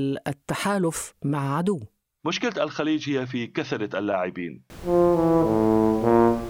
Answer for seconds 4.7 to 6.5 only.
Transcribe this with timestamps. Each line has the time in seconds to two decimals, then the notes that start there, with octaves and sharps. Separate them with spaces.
4.85 F3
5.15 E3
5.44 A2
6.02 A#2